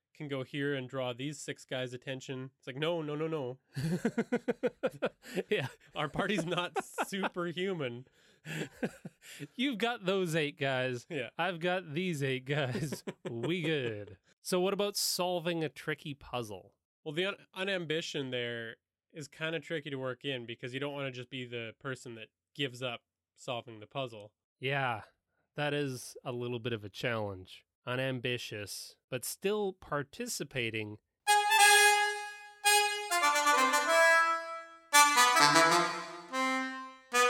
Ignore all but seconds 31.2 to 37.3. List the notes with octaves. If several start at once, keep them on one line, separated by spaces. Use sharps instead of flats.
G#4 G#5
A5
G#4 G#5
G#4 G#5
F4 F5
D4 D5
D4 D5
D4 D5
B4
C4 C5
D4 D5
E4 E5
D4 D5
B3 B4
E4
D3 D4
E3 E4
F3 F4
C4
B3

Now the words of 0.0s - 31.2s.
can go here and draw these six guys' attention. It's like, no, no, no, no. yeah, Our party's not superhuman. you've got those eight guys. Yeah. I've got these eight guys. we good. So, what about solving a tricky puzzle? Well, the un- unambition there is kind of tricky to work in because you don't want to just be the person that gives up solving the puzzle. Yeah, that is a little bit of a challenge. Unambitious, but still participating